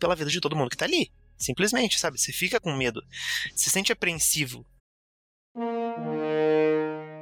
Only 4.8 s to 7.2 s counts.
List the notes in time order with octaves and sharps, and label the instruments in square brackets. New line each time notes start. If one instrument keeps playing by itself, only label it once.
[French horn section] A#3
D#3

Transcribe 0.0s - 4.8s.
pela vida de todo mundo que tá ali. Simplesmente, sabe? Você fica com medo. Se sente apreensivo,